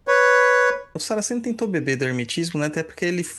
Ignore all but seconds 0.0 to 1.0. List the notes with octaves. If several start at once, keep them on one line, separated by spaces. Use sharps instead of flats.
B4 C#5